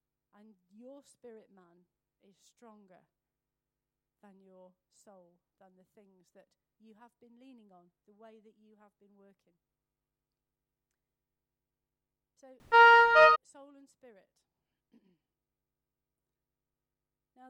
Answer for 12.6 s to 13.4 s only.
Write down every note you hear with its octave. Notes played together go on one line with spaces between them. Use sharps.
A#4
D#5